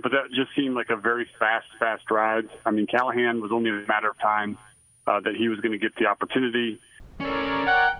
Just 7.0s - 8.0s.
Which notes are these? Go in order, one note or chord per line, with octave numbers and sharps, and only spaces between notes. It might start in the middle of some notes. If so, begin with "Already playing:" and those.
C#4 A4 A#4 C#5 D5
F#5 G5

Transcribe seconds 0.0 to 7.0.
But that just seemed like a very fast, fast ride. I mean, Callahan was only a matter of time uh, that he was going to get the opportunity.